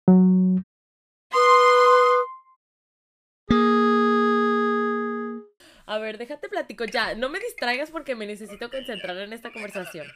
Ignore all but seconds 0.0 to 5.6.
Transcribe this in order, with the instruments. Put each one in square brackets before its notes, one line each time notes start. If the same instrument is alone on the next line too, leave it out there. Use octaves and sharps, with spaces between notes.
[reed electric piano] F#3
[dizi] B4 [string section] C6 [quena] D#6
[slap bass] A#3 [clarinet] G#4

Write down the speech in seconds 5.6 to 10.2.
A ver, déjate platico ya. No me distraigas porque me necesito concentrar en esta conversación.